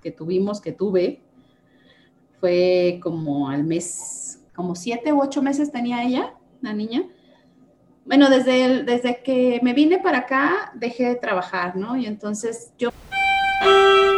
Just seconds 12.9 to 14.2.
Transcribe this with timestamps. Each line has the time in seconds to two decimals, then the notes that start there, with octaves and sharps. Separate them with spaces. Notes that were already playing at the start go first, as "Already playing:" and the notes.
13.13 G5
13.61 G4 E5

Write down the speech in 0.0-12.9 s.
tuvimos, que tuve, fue como al mes, como siete u ocho meses tenía ella, la niña. Bueno, desde, desde que me vine para acá, dejé de trabajar, ¿no? Y entonces yo